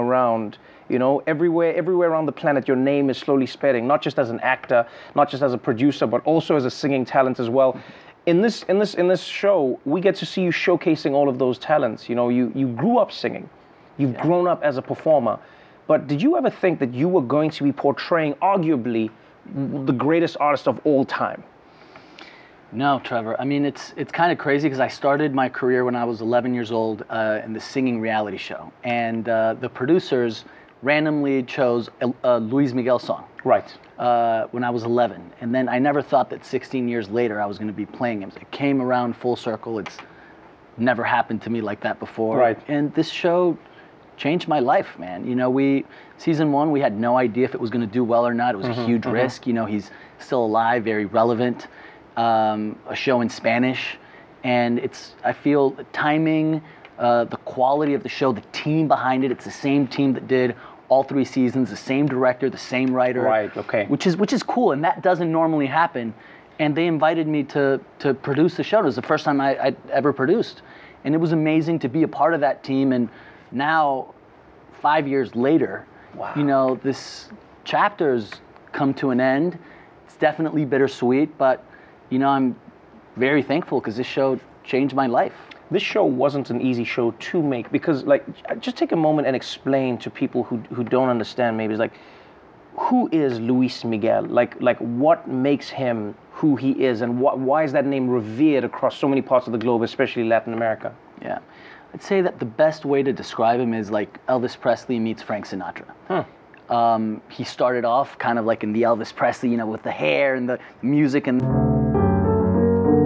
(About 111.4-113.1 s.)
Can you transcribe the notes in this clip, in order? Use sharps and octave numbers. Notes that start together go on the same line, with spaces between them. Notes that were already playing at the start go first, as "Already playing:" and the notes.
Already playing: A2 C3
D2
F#2 G4
A3 A4
F#2
A#3 A#4
D3 A#3 A#4